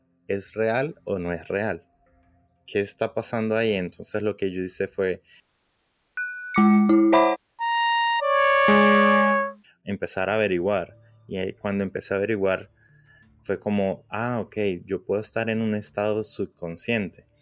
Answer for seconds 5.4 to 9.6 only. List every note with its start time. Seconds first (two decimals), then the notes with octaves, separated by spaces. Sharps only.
6.17 F#6
6.54 G#3 D6 C#7
6.89 E4
7.12 C5 C#5 E5 F#5 B5 D6
7.61 A#5
8.22 C#5 D5
8.68 G#3